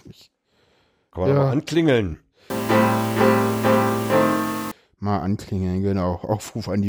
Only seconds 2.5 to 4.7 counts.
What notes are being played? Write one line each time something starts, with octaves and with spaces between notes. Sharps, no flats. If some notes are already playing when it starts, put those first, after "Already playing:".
Already playing: A2 G3 C4 G4
A2 G3 C4 G4
A2 G3 C4 G4
A2 G3 C4 G4
D#3 A3 C4